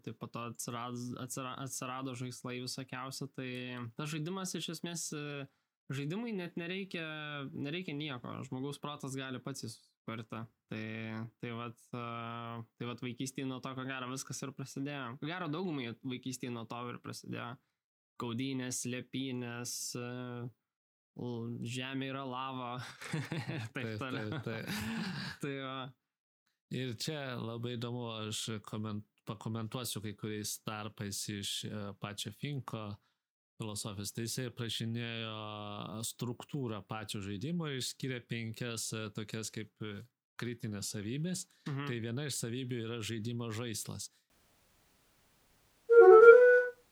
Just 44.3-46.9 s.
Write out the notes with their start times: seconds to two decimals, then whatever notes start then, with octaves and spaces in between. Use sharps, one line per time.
45.90 A#4
46.00 F#4
46.10 A4
46.20 A#4
46.30 B4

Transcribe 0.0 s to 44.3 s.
Tai po to atsirado, atsirado, žaislai visokiausia. Tai tas žaidimas iš esmės, žaidimui net nereikia, nereikia nieko. Žmogaus protas gali pats jis kartą. Tai, tai vat, tai vat vaikystėje nuo to, ko gero, viskas ir prasidėjo. Ko gero, daugumai vaikystėje nuo to ir prasidėjo. Kaudynės, lėpynės, žemė yra lava. taip, taip toliau. Taip, taip. tai va. Ir čia labai įdomu, aš koment, pakomentuosiu kai kuriais tarpais iš pačio Finko filosofijos. Tai jisai prašinėjo struktūrą pačio žaidimo ir išskiria penkias e, tokias kaip e, kritinės savybės. Mhm. Tai viena iš savybių yra žaidimo žaislas.